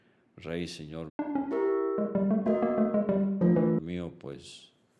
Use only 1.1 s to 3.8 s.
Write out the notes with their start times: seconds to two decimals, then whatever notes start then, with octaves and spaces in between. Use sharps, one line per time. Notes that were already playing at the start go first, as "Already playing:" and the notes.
1.19 D4
1.35 C#4
1.51 E4 G4 A#4
1.98 G#3
2.15 G3
2.31 A3
2.46 A3 F#4 A#4 D#5
2.62 A#3
2.78 A3
2.94 G#3
3.09 G3
3.41 F3 A3 D4 F4 A#4
3.56 E3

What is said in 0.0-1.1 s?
Rey, Señor